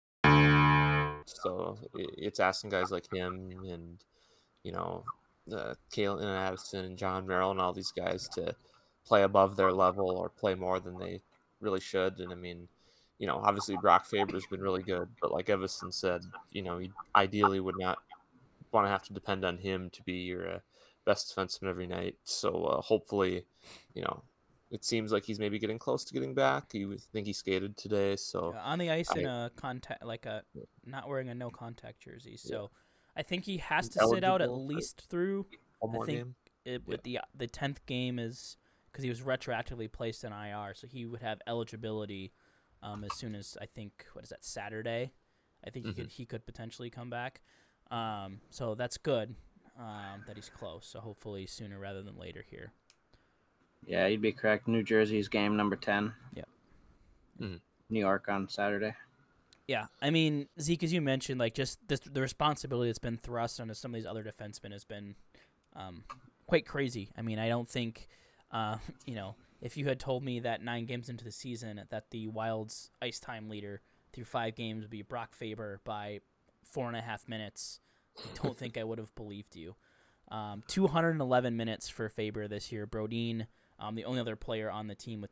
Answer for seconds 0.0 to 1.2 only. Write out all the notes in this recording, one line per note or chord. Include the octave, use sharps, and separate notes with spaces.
D2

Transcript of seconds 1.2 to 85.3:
So it's asking guys like him and you know, uh, Calen Addison and Jon Merrill and all these guys to play above their level or play more than they really should. And I mean, you know, obviously Brock Faber's been really good, but like Evason said, you know, he ideally would not want to have to depend on him to be your uh, best defenseman every night. So uh, hopefully, you know, it seems like he's maybe getting close to getting back. You think he skated today, so yeah, on the ice I, in a contact, like a not wearing a no contact jersey. So yeah. I think he has to sit out at least through. I think it, with the the tenth game is because he was retroactively placed in IR, so he would have eligibility um, as soon as I think what is that Saturday. I think mm-hmm. he could he could potentially come back. Um, so that's good um, that he's close. So hopefully sooner rather than later here. Yeah, you'd be correct. New Jersey's game number ten. Yeah. Mm-hmm. New York on Saturday. Yeah, I mean Zeke, as you mentioned, like just this, the responsibility that's been thrust onto some of these other defensemen has been um, quite crazy. I mean, I don't think, uh, you know, if you had told me that nine games into the season that the Wild's ice time leader through five games would be Brock Faber by four and a half minutes, I don't think I would have believed you. Um, 211 minutes for Faber this year. Brodin, um, the only other player on the team with